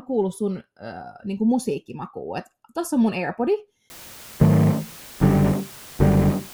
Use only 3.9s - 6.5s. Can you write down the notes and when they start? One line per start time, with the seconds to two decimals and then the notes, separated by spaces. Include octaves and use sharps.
4.41 G#2 D#3 F#3 A3
5.21 F#1 F#2 D3 G3
6.00 F#1 F#2 D3 G3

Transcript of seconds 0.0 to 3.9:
kuullut sun ää, niinku musiikkimakuun, että tossa on mun Airpodi.